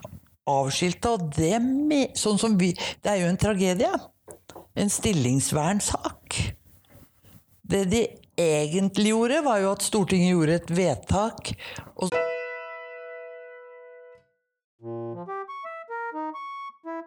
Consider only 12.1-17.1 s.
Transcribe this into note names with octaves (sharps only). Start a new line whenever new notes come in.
B4 E5
A#2
F3
G4
C#6
E5
A#4
D#4
C#6
E4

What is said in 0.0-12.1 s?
avskilta. Og sånn det er jo en tragedie. En stillingsvernsak. Det de egentlig gjorde, var jo at Stortinget gjorde et vedtak, og